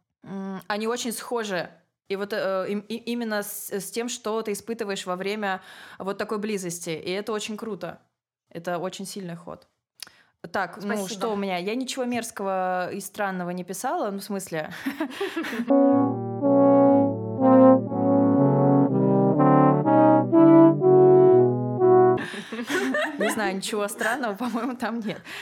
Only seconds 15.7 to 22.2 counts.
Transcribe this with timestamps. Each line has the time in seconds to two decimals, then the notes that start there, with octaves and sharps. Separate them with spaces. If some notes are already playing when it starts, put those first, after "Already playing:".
Already playing: B3 C#4
15.93 A#2 G3
16.42 B2 F#3 A3 B3 C#4
16.91 A2 F#3 A3
17.39 A#2 G3 A#3 C4
17.88 A2 F#3 A3 B3 C#4
18.37 C#3 F#3 A3
18.87 C3 D#3 G3
19.35 D3 F#3 A3 C4 D4
19.83 B2 G3 C#4 D#4
20.33 D3 G3 D4 E4
20.82 C#3 F#3 A3 E4 F#4
21.31 B2 G#3
21.79 B2 G3 E4 F#4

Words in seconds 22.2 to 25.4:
не знаю, ничего странного, по-моему, там нет.